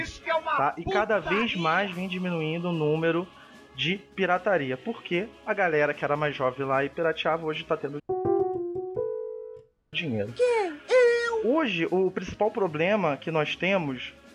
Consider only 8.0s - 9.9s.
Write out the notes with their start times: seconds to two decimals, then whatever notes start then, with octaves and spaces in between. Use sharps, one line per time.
8.09 F#4
8.25 F4 G4
8.39 F#4
8.55 F4
8.75 F#4
8.96 A4 B4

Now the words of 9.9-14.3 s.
dinheiro. Hoje o principal problema que nós temos,